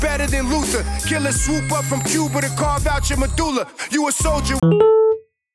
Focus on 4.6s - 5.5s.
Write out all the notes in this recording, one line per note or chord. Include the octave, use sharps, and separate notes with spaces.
E3
G#4
A4